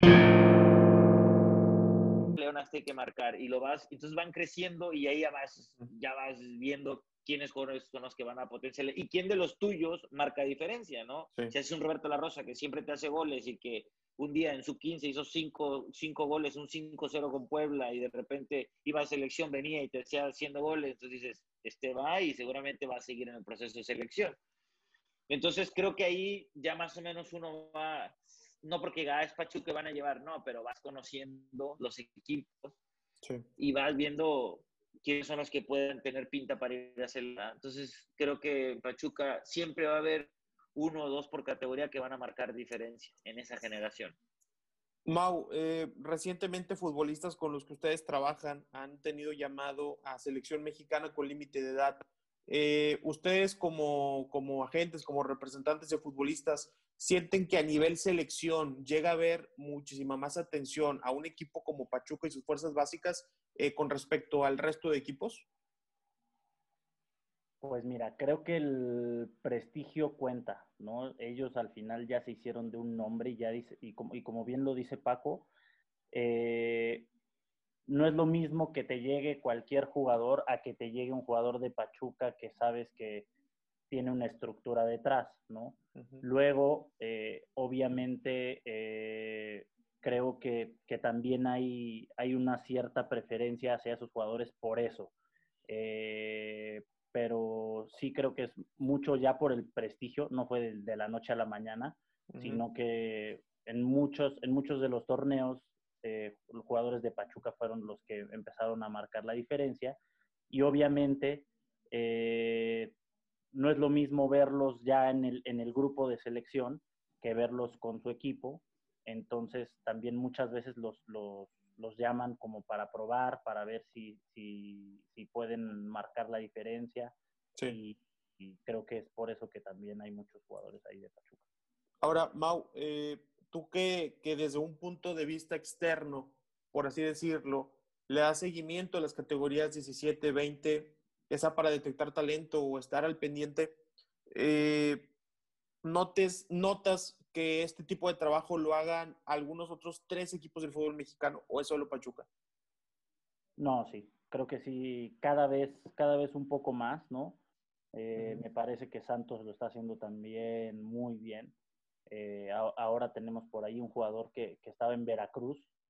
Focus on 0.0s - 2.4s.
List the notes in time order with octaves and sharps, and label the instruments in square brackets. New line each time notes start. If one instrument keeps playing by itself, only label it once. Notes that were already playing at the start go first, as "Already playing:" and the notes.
[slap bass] A2 F3